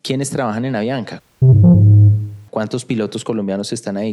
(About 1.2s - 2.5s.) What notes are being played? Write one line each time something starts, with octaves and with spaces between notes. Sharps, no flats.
C3
G#2
F3
G#2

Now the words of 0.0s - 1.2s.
¿Quiénes trabajan en Avianca?